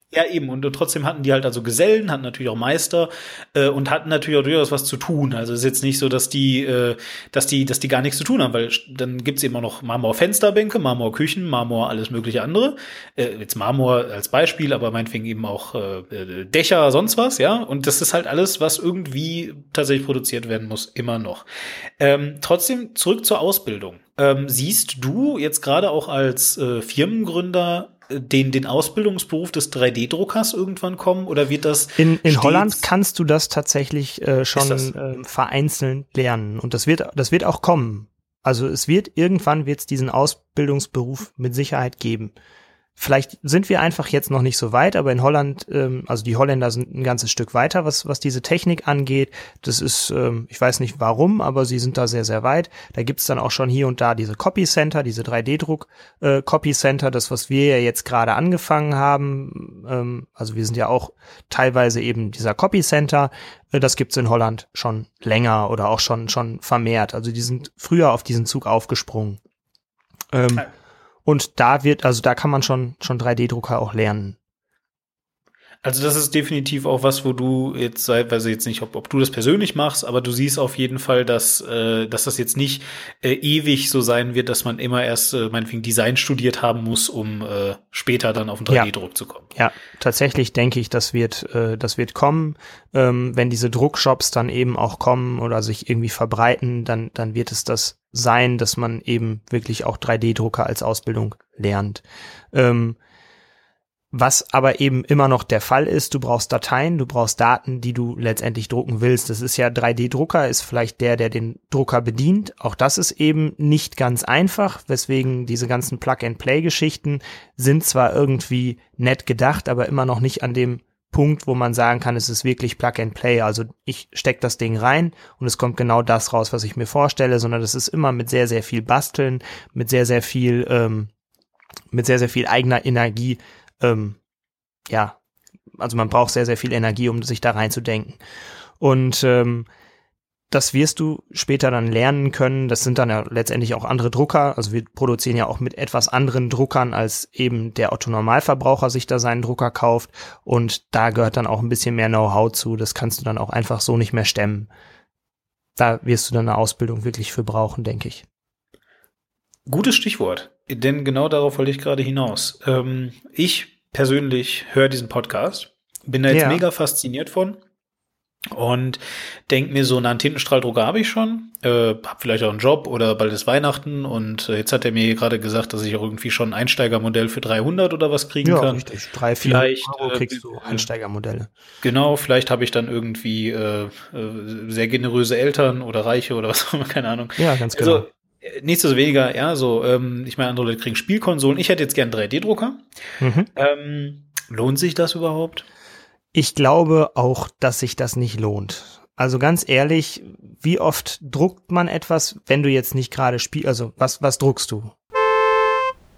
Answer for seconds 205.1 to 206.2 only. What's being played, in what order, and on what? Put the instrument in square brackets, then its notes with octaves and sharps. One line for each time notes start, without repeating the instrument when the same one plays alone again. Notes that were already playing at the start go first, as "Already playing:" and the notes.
[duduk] A4 [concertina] C5